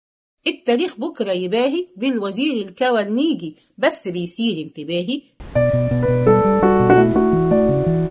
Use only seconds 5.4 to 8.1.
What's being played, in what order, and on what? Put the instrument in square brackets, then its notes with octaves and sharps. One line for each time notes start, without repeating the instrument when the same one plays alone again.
[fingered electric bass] B2 [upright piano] D5
[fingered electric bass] B2
B2
[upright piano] B4
[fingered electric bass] B2
[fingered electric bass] G3 [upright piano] A4
[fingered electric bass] G3
[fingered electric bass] G3 [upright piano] F#4
[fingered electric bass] B2
[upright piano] F#4
[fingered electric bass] A3 [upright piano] E4
[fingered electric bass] A3 [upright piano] F#4
[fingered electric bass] E3
[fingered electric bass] A3 [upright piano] D5
[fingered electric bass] C#3
E3